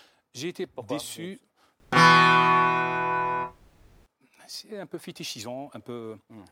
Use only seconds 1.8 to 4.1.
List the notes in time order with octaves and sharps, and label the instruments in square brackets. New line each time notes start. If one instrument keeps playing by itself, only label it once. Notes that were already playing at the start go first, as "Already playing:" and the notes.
[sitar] B2 E3